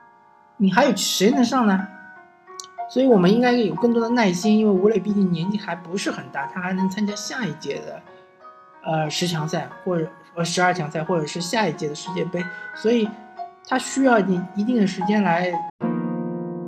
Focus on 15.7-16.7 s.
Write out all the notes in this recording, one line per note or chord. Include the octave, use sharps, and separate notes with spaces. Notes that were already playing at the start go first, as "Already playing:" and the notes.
D#3 F3 A#3 B3 D#4